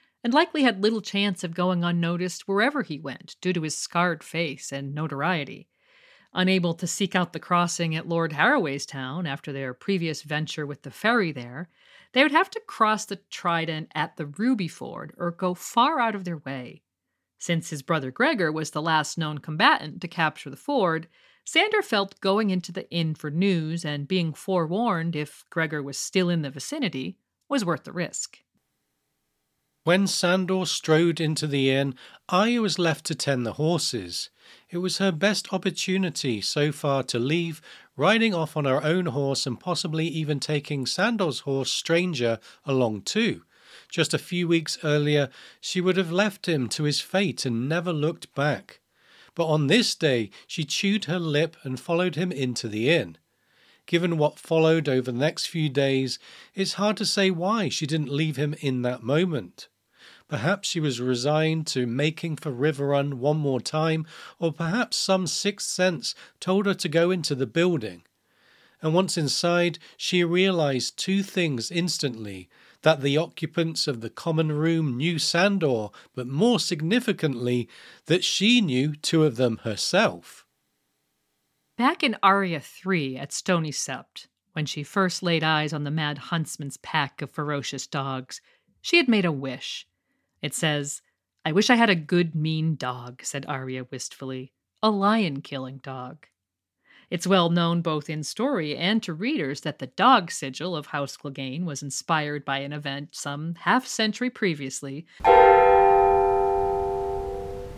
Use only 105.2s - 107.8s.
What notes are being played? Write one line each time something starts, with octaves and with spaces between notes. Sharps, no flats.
G4 A#4 B4 F5 G5 A5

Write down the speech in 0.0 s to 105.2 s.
and likely had little chance of going unnoticed wherever he went due to his scarred face and notoriety. Unable to seek out the crossing at Lord Harroway's town after their previous venture with the ferry there, they would have to cross the Trident at the Ruby Ford or go far out of their way. Since his brother Gregor was the last known combatant to capture the ford, Sandor felt going into the inn for news and being forewarned if Gregor was still in the vicinity was worth the risk. When Sandor strode into the inn, Arya was left to tend the horses. It was her best opportunity so far to leave, riding off on her own horse and possibly even taking Sandor's horse Stranger along too. Just a few weeks earlier, she would have left him to his fate and never looked back. But on this day, she chewed her lip and followed him into the inn. Given what followed over the next few days, it's hard to say why she didn't leave him in that moment. Perhaps she was resigned to making for Riverrun one more time, or perhaps some sixth sense told her to go into the building. And once inside, she realized two things instantly that the occupants of the common room knew Sandor, but more significantly, that she knew two of them herself. Back in Arya 3 at Stony Sept, when she first laid eyes on the mad huntsman's pack of ferocious dogs, she had made a wish it says, I wish I had a good, mean dog, said Arya wistfully. A lion killing dog. It's well known both in story and to readers that the dog sigil of House Clegane was inspired by an event some half century previously